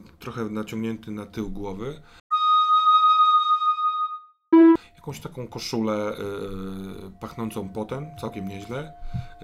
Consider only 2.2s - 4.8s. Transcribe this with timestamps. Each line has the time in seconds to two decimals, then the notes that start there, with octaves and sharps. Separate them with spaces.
2.31 D#6
4.52 E4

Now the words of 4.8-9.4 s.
jakąś taką koszulę pachnącą potem, całkiem nieźle,